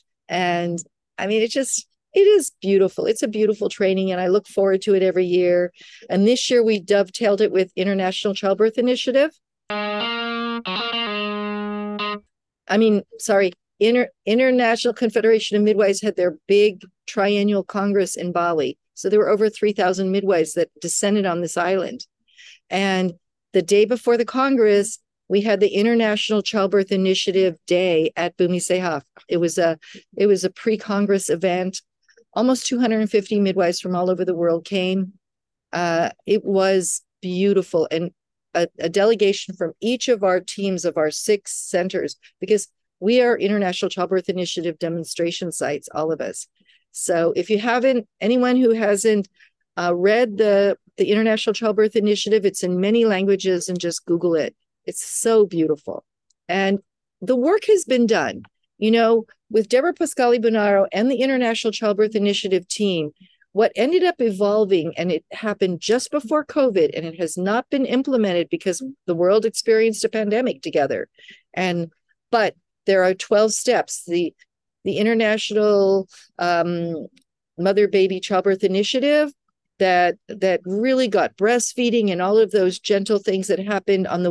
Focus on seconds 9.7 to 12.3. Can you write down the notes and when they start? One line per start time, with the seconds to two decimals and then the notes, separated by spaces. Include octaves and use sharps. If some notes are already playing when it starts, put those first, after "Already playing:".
Already playing: G#3
10.01 A#3
10.67 F#3
10.75 G#3
10.80 A#3
10.93 A#3
11.07 G#3
12.00 G#3